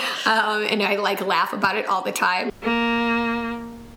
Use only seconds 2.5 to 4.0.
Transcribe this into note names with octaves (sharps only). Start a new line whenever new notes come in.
A#3